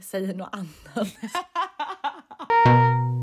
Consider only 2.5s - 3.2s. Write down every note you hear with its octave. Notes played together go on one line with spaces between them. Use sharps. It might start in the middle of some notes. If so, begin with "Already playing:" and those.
Already playing: A#4
B2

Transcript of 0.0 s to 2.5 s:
säger något annat.